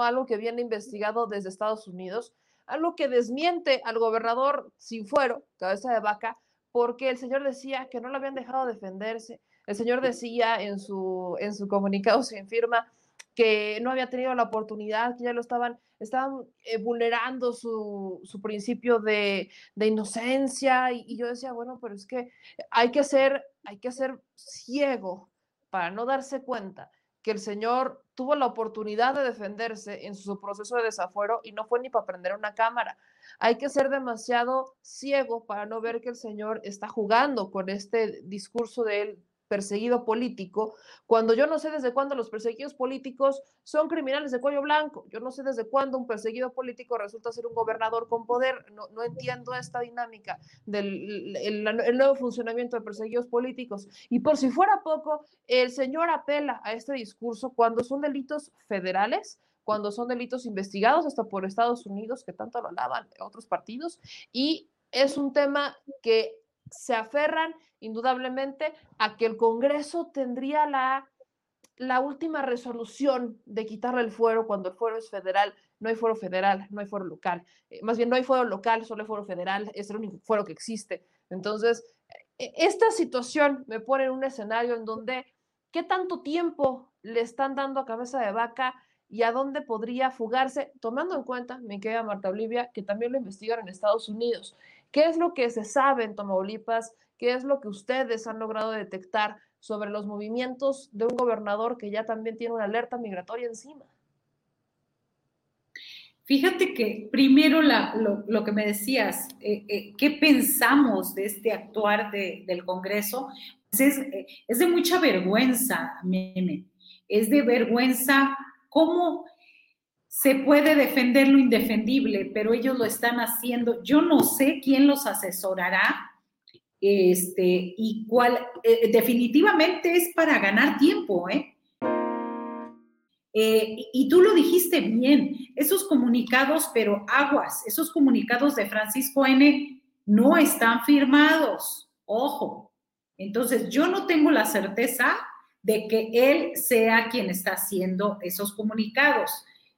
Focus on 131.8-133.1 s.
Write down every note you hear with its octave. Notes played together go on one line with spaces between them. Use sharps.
A#3 C4 D#4 F4 C5 D#5